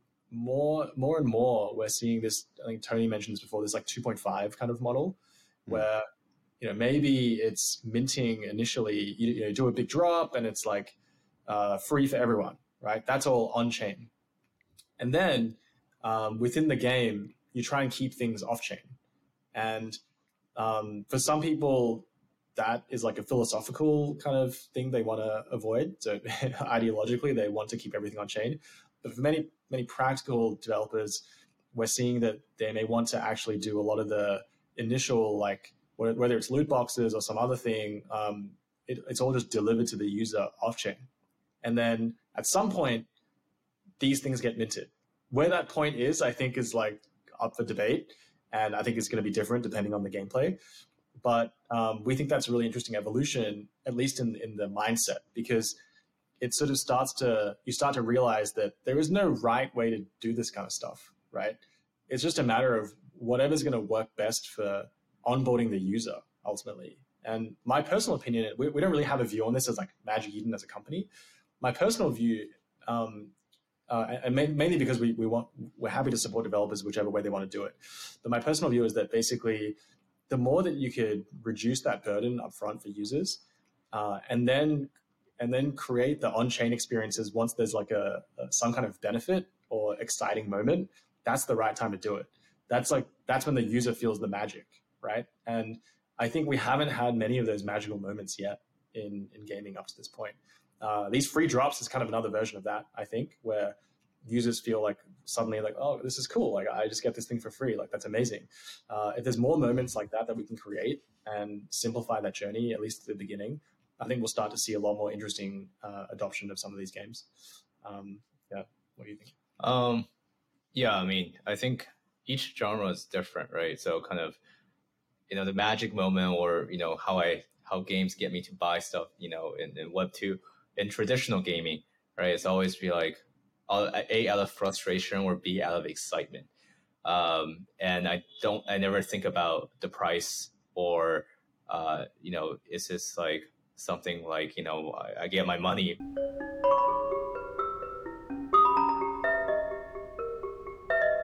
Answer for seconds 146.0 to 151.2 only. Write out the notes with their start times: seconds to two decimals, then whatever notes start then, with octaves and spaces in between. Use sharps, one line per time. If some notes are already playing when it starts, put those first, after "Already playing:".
Already playing: C#4
146.17 C#5
146.40 D#4
146.64 C#5 B5
146.71 C#6
146.78 B5
146.88 G#4
147.11 G4
147.35 B4
147.58 G4 E6
147.82 B4
148.06 E4
148.30 C#4
148.53 G4 D#6
148.65 B5
148.77 C#4 A#5
148.89 A#5
149.01 G4
149.24 B4 E5
149.48 G4 D#5
149.71 G4
149.95 G4
150.19 A#4
150.43 G4
150.67 G4
150.90 B4 E5
151.02 D#5